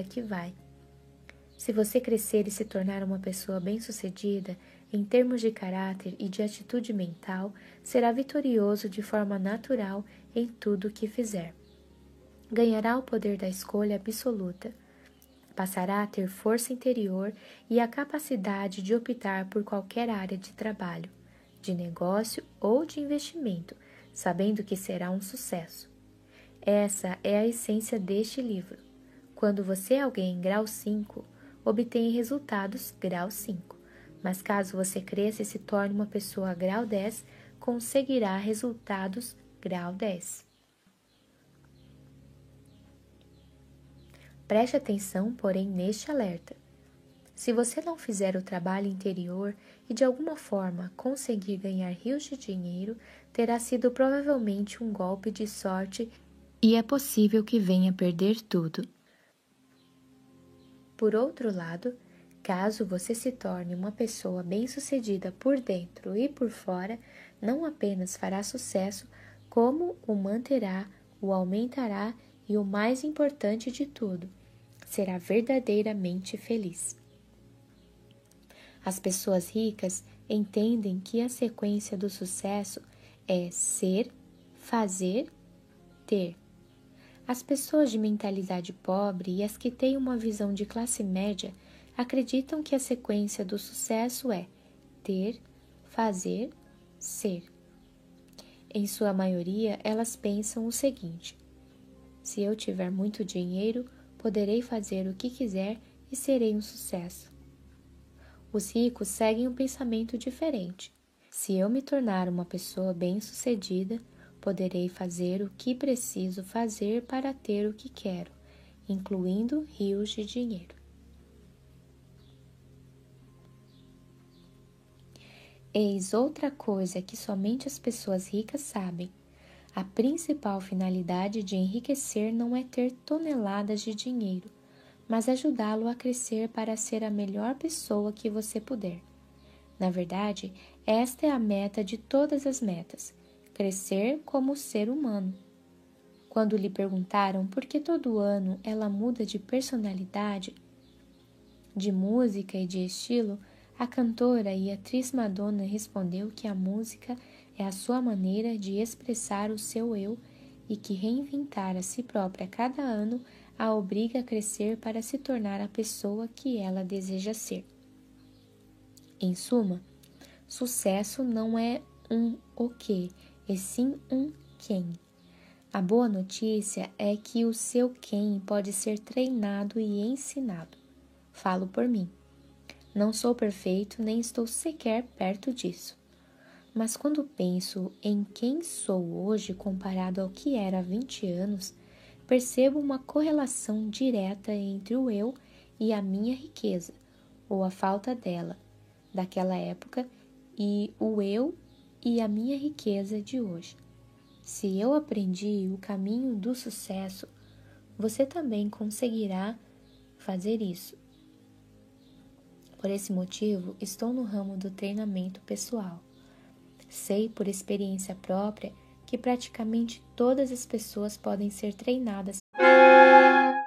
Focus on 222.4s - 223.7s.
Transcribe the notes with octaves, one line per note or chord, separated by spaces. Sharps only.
C4 F4 F#4 C5 G#5